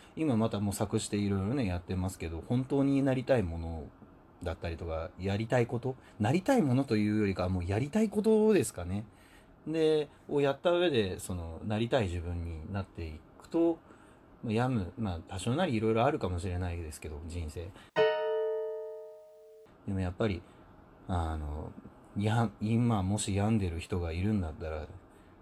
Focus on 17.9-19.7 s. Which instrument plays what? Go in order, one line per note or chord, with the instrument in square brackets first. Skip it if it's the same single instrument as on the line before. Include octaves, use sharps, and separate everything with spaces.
[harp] A4 D#5 F#5 A#5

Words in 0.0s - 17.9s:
今また模索していろいろね、やってますけど、本当になりたいものだったりとか、やりたいこと、なりたいものというよりかはもうやりたいことですかね。で、をやった上で、その、なりたい自分になっていくと、やむ、まあ、多少なりいろいろあるかもしれないですけど、人生。